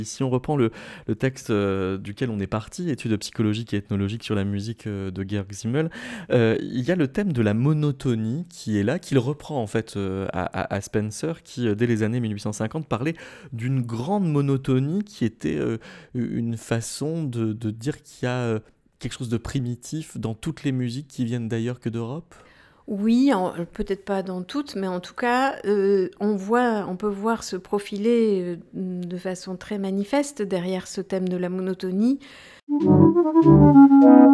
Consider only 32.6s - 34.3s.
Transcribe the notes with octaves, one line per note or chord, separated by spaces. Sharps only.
D4
E4
G2 D3 F#3 D#4
E4
F4
D#4
E4
D2 D3 G3 E4
D4
C#4
C#4
B3 D#4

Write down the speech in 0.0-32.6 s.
Si on reprend le, texte euh, duquel on est parti, études psychologiques et ethnologiques sur la musique euh, de Georg Simmel, il y a le thème de la monotonie qui est là, qu'il reprend en fait à, Spencer, qui dès les années 1850 parlait d'une grande monotonie qui était une façon de dire qu'il y a quelque chose de primitif dans toutes les musiques qui viennent d'ailleurs que d'Europe? Oui, peut-être pas dans toutes, mais en tout cas, euh, on, voit, on peut voir se profiler euh, de façon très manifeste derrière ce thème de la monotonie